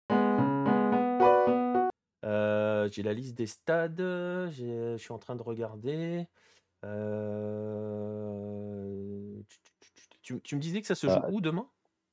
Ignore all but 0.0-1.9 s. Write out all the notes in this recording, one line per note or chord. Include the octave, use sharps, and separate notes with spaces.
G#3 B3
C#3
G#3 B3
B3
F#4 B4 D5
B3
F#4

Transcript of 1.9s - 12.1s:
Euh, j'ai la liste des stades. Je suis en train de regarder. Tu, tu me disais que ça se joue ah. où demain?